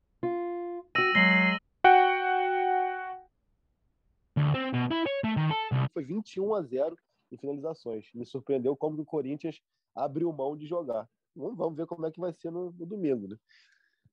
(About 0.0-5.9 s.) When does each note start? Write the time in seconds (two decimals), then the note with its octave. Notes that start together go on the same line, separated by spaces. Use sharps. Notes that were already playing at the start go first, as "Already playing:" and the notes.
0.23 F4
0.95 F#4 G5 E6 A#6 D#7
1.15 F#3 G#3 A#6 C7 F#7 G7
1.84 F#4 F#5 G5
4.37 D2
4.54 C4
4.73 B2
4.91 E4
5.06 C#5
5.24 A3
5.37 D#3
5.50 A4
5.72 C2